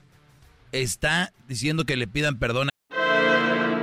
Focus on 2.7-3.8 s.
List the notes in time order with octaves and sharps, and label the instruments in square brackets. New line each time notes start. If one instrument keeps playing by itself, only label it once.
[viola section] D3 F3 A#3 E4 C5 E5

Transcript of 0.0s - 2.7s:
está diciendo que le pidan perdón